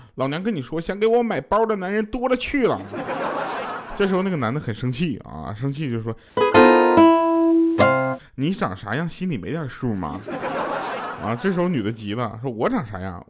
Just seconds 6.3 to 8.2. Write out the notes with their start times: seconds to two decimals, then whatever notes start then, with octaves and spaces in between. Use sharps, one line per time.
6.37 G#4 B4
6.54 B3 D#4 F4 A4 A#4 C5
6.97 E4
7.78 C3 C5 C#5 F5